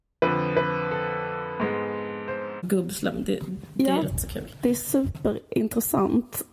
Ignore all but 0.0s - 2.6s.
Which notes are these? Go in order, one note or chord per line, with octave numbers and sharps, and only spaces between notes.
F2 D3 F3 B4
B4
A4
G#2 G#3 B3
C5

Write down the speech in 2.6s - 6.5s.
gubbslem. Det, det ja, är rätt så kul. Det är superintressant.